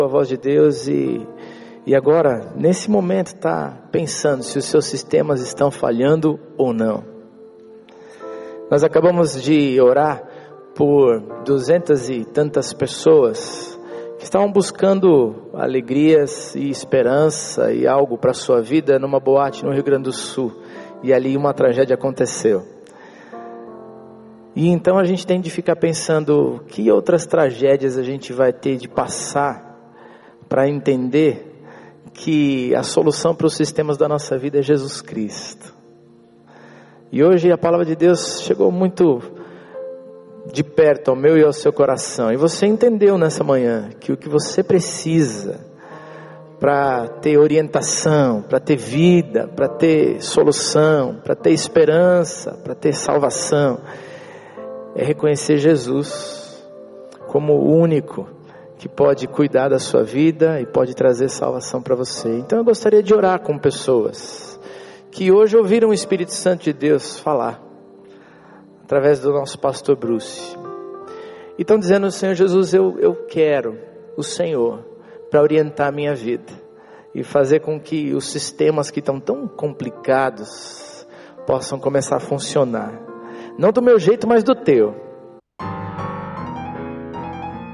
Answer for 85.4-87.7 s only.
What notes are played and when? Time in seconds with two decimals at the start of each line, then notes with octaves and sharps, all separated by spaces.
85.59 G#1 G2 F3 C6
85.98 G1 G2 F3 C#6
86.37 F1 E2 E3 C6
86.46 A#5
86.56 G5
86.65 G#5
86.75 E2 C#3 E3
87.14 F1 F2 E3 A#5
87.23 G#5
87.33 G5
87.42 G#5
87.52 A#2 F3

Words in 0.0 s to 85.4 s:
a voz de Deus e, e agora, nesse momento, está pensando se os seus sistemas estão falhando ou não. Nós acabamos de orar por duzentas e tantas pessoas que estavam buscando alegrias e esperança e algo para a sua vida numa boate no Rio Grande do Sul. E ali uma tragédia aconteceu. E então a gente tem de ficar pensando que outras tragédias a gente vai ter de passar para entender que a solução para os sistemas da nossa vida é Jesus Cristo. E hoje a palavra de Deus chegou muito de perto ao meu e ao seu coração. E você entendeu nessa manhã que o que você precisa para ter orientação, para ter vida, para ter solução, para ter esperança, para ter salvação, é reconhecer Jesus como o único que pode cuidar da sua vida e pode trazer salvação para você. Então eu gostaria de orar com pessoas que hoje ouviram o Espírito Santo de Deus falar através do nosso pastor Bruce. E estão dizendo, Senhor Jesus, eu, eu quero o Senhor para orientar a minha vida e fazer com que os sistemas que estão tão complicados possam começar a funcionar. Não do meu jeito, mas do teu.